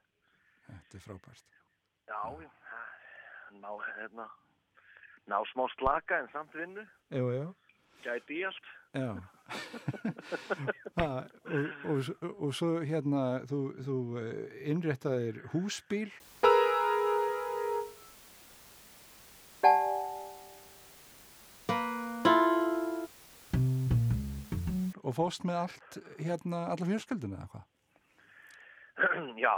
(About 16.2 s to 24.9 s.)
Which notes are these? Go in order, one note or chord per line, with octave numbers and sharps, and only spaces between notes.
G#4 A#4 B4 A#5 E6
G4 D5 F#5 G#5 A5
A#3 B4
E4 F4 A4
C3
A#2
C#2
F2
F#3